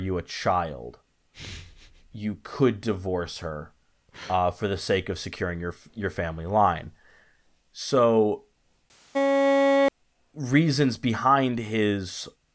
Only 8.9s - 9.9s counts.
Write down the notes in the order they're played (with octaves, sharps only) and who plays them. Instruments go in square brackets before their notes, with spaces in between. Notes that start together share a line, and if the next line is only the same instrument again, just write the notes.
[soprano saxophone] C#4